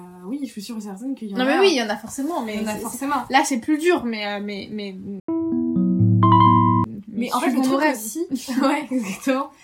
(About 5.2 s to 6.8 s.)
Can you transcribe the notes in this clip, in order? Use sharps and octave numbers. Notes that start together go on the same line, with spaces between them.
E4
B3
F#3
A2
E4 C6
B5
C6
B3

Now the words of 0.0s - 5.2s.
oui, je suis sûre et certaine qu'il y en a. Non mais oui, il y en a forcément, mais il y en a forcément. là c'est plus dur, mais euh, mais mais